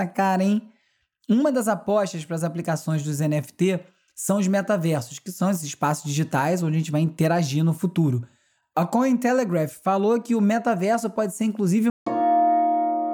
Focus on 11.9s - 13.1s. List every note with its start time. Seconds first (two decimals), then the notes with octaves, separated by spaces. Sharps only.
12.06 A#3 D#4 F4 C#5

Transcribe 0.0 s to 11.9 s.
cara, hein? Uma das apostas para as aplicações dos NFT são os metaversos, que são esses espaços digitais onde a gente vai interagir no futuro. A Cointelegraph falou que o metaverso pode ser inclusive